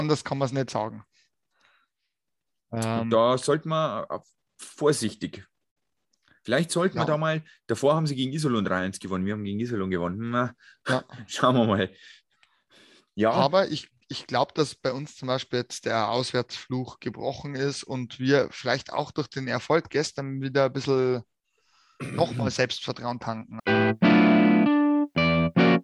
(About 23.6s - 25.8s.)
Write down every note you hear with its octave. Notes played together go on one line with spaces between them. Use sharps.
A2 G4 B4
F#3 A3 B3 D4 E4 F4
D4
E2 D5
F3 A#3 C#4 F#4 A#4 D5